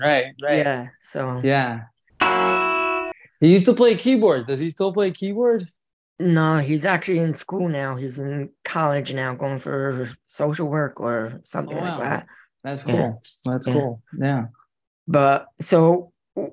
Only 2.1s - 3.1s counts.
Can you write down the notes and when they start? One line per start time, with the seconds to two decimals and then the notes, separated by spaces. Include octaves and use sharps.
2.21 F#3 A#3 C#4 E4 F#4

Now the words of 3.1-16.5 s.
He used to play keyboard. Does he still play keyboard? no, he's actually in school now. He's in college now, going for social work or something Oh, like that. That's Yeah. cool. That's Yeah. cool. Yeah. But so,